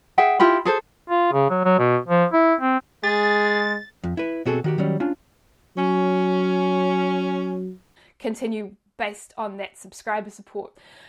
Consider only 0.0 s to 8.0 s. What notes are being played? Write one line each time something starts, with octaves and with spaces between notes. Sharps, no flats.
G#4 E5 F#5 G5
E4 F4 G4 B5
G#4 A4 C5
F4
C#3
F#3
F#3
B2
F3
E4
C4
G#3 G#4 A6
F2
E4 B4
B2 C4 F#4 G#4 A4
D#3 F#4 G4
D#3 F#3 G3 C#4
C#4 D4 F4
F#3 C#4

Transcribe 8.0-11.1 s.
continue based on that subscriber support.